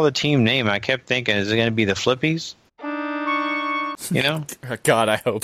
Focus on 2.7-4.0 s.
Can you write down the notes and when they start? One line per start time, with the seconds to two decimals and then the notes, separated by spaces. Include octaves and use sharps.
2.81 D4 D#4
3.27 C#6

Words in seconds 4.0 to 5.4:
You know, God, I hope